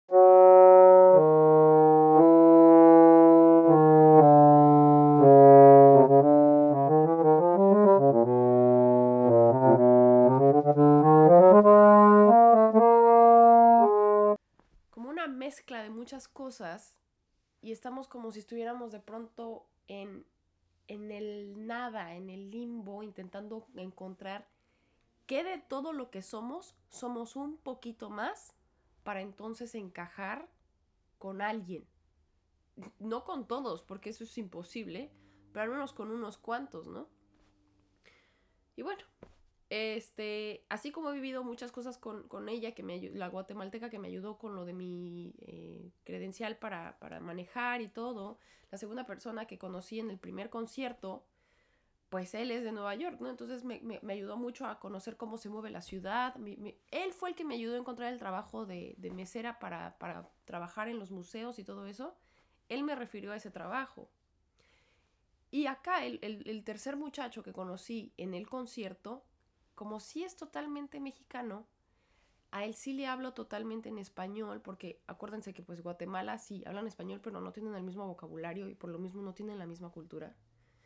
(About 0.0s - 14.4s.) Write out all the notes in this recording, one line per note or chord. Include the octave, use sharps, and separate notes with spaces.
F#3
D#3
E3
D#3
D3
C#3
C3
C#3
D3
C#3
D#3
E3
D#3
F3
G3
G#3
G3
C#3
A#2
B2
A#2
C3
A#2
B2
C3
C#3
D3
D3
D3
D#3
F3
F#3
G#3
G#3
A#3
A3
A3
A#3
G#3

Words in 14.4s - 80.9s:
como una mezcla de muchas cosas y estamos como si estuviéramos de pronto en en el nada, en el limbo, intentando encontrar qué de todo lo que somos somos un poquito más para entonces encajar con alguien. No con todos, porque eso es imposible, pero al menos con unos cuantos, ¿no? Y bueno, este, así como he vivido muchas cosas con, ella, que me la guatemalteca que me ayudó con lo de mi eh, credencial para, manejar y todo, la segunda persona que conocí en el primer concierto, pues él es de Nueva York, ¿no? Entonces me, ayudó mucho a conocer cómo se mueve la ciudad. él fue el que me ayudó a encontrar el trabajo de, de mesera para, para trabajar en los museos y todo eso. Él me refirió a ese trabajo. Y acá el, tercer muchacho que conocí en el concierto, como si es totalmente mexicano, a él sí le hablo totalmente en español, porque acuérdense que pues Guatemala sí hablan español, pero no tienen el mismo vocabulario y por lo mismo no tienen la misma cultura.